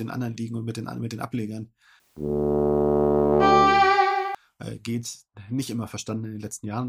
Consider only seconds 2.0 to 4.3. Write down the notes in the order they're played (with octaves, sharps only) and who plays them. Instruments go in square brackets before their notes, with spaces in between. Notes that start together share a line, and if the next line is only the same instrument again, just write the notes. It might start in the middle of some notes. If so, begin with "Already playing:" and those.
[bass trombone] D2
[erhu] G4